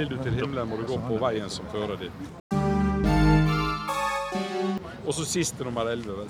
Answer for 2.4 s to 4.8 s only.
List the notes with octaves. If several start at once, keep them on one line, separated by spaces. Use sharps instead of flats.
D2 G3 G4
G#1 D#3 G#3 F5 A5 C#7
C6 D6 E6 F6
C#5 G#5 A5 C#6 D#6
G3 F#4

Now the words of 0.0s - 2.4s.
Vil du til himmelen, må du gå på veien som fører dit.